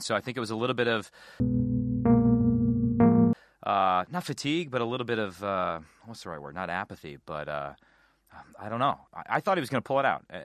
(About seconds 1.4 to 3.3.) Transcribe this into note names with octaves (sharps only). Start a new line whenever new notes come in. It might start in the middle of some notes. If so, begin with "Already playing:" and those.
Already playing: C2 B2 G#3 B3
C2 B2 G#3 A#3
A2 F3 G#3 A#3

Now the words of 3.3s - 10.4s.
uh, not fatigue, but a little bit of, uh, what's the right word? Not apathy, but uh, I don't know. I, I thought he was going to pull it out at,